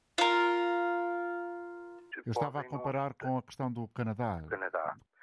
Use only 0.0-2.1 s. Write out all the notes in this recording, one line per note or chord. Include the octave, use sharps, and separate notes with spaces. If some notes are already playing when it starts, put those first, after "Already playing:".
F4 A#4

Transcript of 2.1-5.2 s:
Eu estava a comparar com a questão do Canadá. Do Canadá.